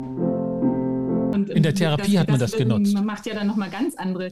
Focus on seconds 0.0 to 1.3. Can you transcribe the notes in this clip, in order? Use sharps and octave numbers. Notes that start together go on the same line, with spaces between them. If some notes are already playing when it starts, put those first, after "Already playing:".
Already playing: C3
F3 A3 C4
C3
F3 A3 C4